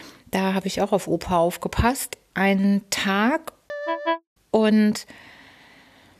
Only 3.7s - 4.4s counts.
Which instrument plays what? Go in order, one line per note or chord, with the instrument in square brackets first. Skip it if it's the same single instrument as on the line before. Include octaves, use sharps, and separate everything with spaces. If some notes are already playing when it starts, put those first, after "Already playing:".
Already playing: [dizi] D5
[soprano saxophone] E4
E4